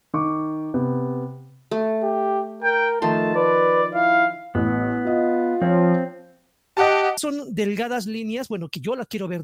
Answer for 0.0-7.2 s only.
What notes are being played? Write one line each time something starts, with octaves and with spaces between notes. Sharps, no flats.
D#3 C#6 D6
C3 B3
A3
G4
A#4 G5
D#3 F3 A3 A5 C6
B4 D5
E4 F5
A1 B3
F4 D#5
F3 C4 C5 C#5
G4 D#5 F#5 A5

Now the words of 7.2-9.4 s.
son delgadas líneas, bueno, que yo la quiero ver